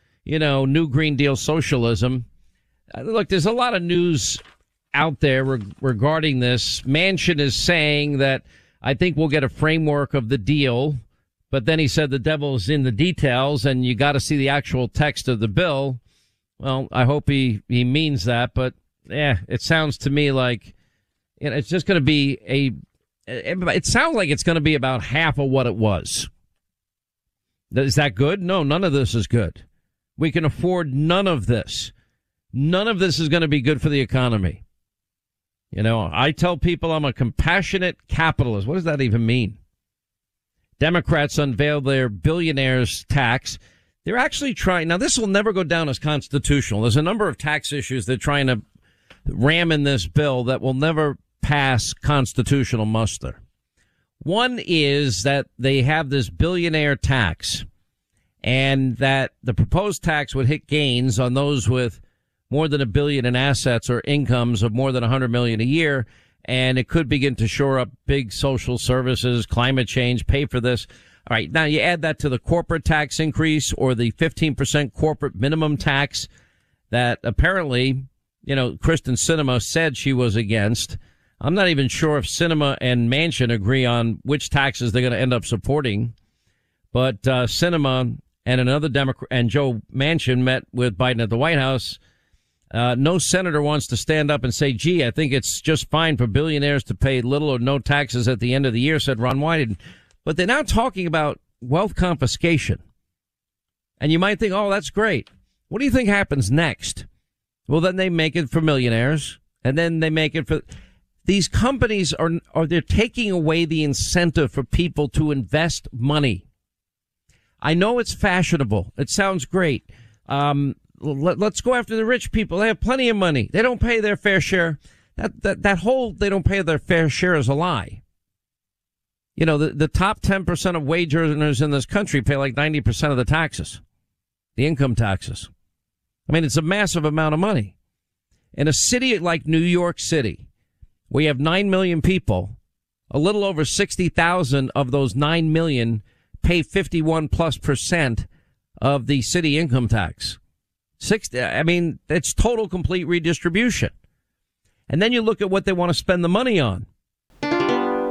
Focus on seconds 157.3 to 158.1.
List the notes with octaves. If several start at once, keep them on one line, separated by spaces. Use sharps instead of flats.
D4
F4
G3
B3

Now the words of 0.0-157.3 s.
you know, new Green Deal socialism, uh, look, there's a lot of news out there re- regarding this. Manchin is saying that I think we'll get a framework of the deal, but then he said the devil is in the details and you got to see the actual text of the bill. Well, I hope he, he means that, but yeah, it sounds to me like you know, it's just going to be a, it sounds like it's going to be about half of what it was. Is that good? No, none of this is good. We can afford none of this. None of this is going to be good for the economy. You know, I tell people I'm a compassionate capitalist. What does that even mean? Democrats unveiled their billionaires tax. They're actually trying, now this will never go down as constitutional. There's a number of tax issues they're trying to ram in this bill that will never pass constitutional muster. One is that they have this billionaire tax and that the proposed tax would hit gains on those with more than a billion in assets or incomes of more than hundred million a year. And it could begin to shore up big social services, climate change, pay for this. All right. Now you add that to the corporate tax increase or the 15% corporate minimum tax that apparently, you know, Kyrsten Sinema said she was against. I'm not even sure if Sinema and Manchin agree on which taxes they're going to end up supporting. But uh, Sinema and another Democrat and Joe Manchin met with Biden at the White House. Uh, no senator wants to stand up and say, "Gee, I think it's just fine for billionaires to pay little or no taxes at the end of the year," said Ron Wyden. But they're now talking about wealth confiscation, and you might think, "Oh, that's great." What do you think happens next? Well, then they make it for millionaires, and then they make it for these companies are, are they're taking away the incentive for people to invest money. I know it's fashionable. It sounds great. Um, let, us go after the rich people. They have plenty of money. They don't pay their fair share. That, that, that whole, they don't pay their fair share is a lie. You know, the, the top 10% of wage earners in this country pay like 90% of the taxes, the income taxes. I mean, it's a massive amount of money. In a city like New York City, we have 9 million people. A little over 60,000 of those 9 million pay 51 plus percent of the city income tax. Six, I mean, it's total complete redistribution. And then you look at what they want to spend the money on.